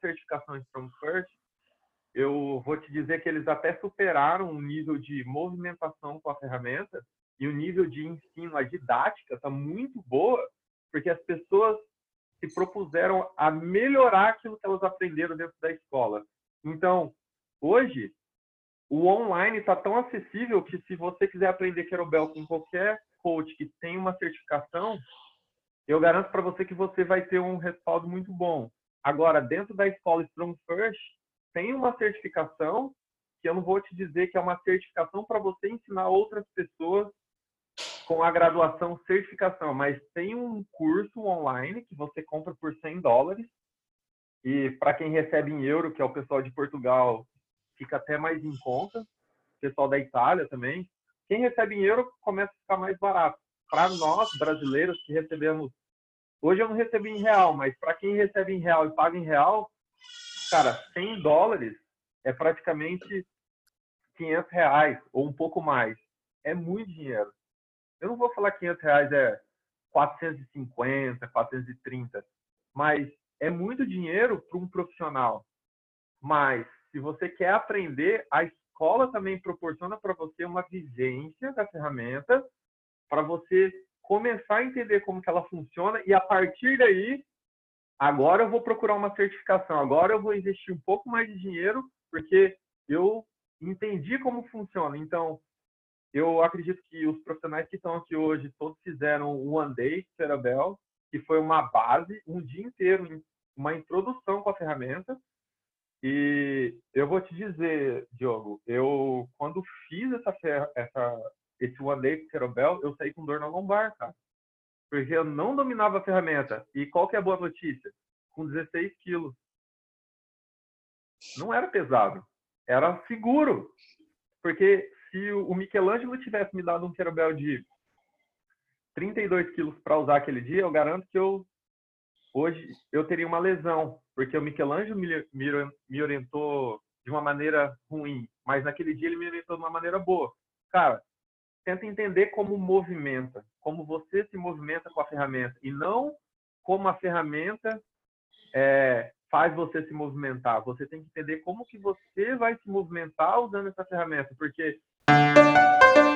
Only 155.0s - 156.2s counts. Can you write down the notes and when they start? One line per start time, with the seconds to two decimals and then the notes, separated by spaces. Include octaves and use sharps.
155.08 D3
155.36 D4
155.55 F#5
155.81 C5
155.96 D4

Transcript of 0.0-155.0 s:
certificação Strong First, eu vou te dizer que eles até superaram o nível de movimentação com a ferramenta e o nível de ensino, a didática está muito boa, porque as pessoas se propuseram a melhorar aquilo que elas aprenderam dentro da escola. Então, hoje, o online está tão acessível que se você quiser aprender Querobel com qualquer coach que tem uma certificação, eu garanto para você que você vai ter um respaldo muito bom. Agora, dentro da escola Strong First, tem uma certificação que eu não vou te dizer que é uma certificação para você ensinar outras pessoas com a graduação certificação, mas tem um curso online que você compra por 100 dólares e para quem recebe em euro, que é o pessoal de Portugal, fica até mais em conta, o pessoal da Itália também. Quem recebe em euro começa a ficar mais barato. Para nós brasileiros que recebemos, hoje eu não recebi em real, mas para quem recebe em real e paga em real, cara, 100 dólares é praticamente 500 reais ou um pouco mais. É muito dinheiro. Eu não vou falar 500 reais é 450, 430, mas é muito dinheiro para um profissional. Mas se você quer aprender, a escola também proporciona para você uma vivência da ferramenta para você começar a entender como que ela funciona e a partir daí agora eu vou procurar uma certificação, agora eu vou investir um pouco mais de dinheiro, porque eu entendi como funciona. Então, eu acredito que os profissionais que estão aqui hoje, todos fizeram o One Day Cerebel, que foi uma base, um dia inteiro, uma introdução com a ferramenta. E eu vou te dizer, Diogo, eu quando fiz essa, essa esse One Day Kettlebell, eu saí com dor na lombar, cara. Porque eu não dominava a ferramenta. E qual que é a boa notícia? Com 16 quilos. Não era pesado. Era seguro. Porque se o Michelangelo tivesse me dado um kettlebell de 32 quilos para usar aquele dia, eu garanto que eu hoje eu teria uma lesão, porque o Michelangelo me orientou de uma maneira ruim, mas naquele dia ele me orientou de uma maneira boa. Cara, tenta entender como movimenta, como você se movimenta com a ferramenta e não como a ferramenta é, faz você se movimentar. Você tem que entender como que você vai se movimentar usando essa ferramenta, porque